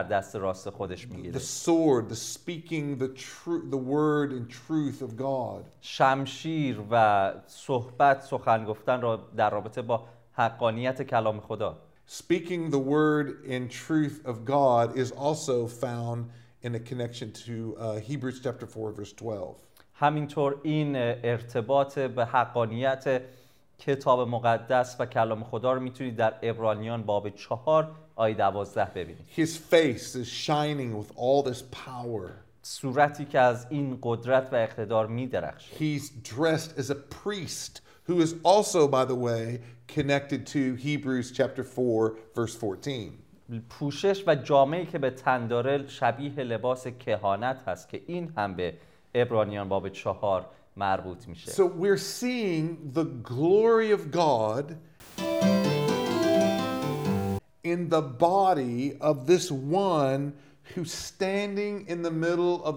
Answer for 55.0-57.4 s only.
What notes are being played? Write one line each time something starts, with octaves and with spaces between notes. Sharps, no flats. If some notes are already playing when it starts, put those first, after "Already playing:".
E4 D5
G3 C5
D3 A4
B3 G4
E4 F4
G4
G3
G4
C4
D3
G2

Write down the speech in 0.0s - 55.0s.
دست راست خودش the می‌گیره sword, the speaking the, tru- the word and truth of God. شمشیر و صحبت سخن گفتن را در رابطه با حقانیت کلام خدا Speaking the word and truth of God is also found in a connection to uh, Hebrews chapter 4, verse 12. همینطور این ارتباط به حقانیت کتاب مقدس و کلام خدا رو میتونید در ابرانیان باب چهار آیه دوازده ببینید His face is shining with all this power. صورتی که از این قدرت و اقتدار میدرخشه He's dressed as a priest, who is also, by the way, connected to Hebrews chapter 4, verse 14. پوشش و جامعی که به تن داره شبیه لباس کهانت هست که این هم به ابرانیان باب چهار مربوط میشه So we're seeing the glory of God